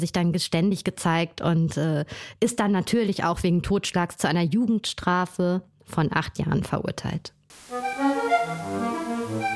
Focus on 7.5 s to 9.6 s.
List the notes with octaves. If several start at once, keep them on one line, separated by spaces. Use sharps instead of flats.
B3
G5
C#4
A#4
F5
E3
G2
A#3
E4
A#3
A2
G5